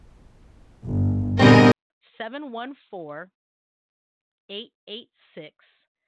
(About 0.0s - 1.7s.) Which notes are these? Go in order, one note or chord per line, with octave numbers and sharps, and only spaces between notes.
G1
A#2 D3 G3 B3 C4 G#4 A#4 D#5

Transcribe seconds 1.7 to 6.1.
714 886